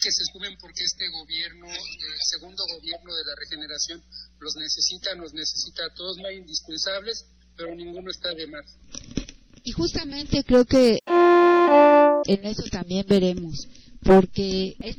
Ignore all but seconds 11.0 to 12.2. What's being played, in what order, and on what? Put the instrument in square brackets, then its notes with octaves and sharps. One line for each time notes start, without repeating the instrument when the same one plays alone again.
[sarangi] F4
D4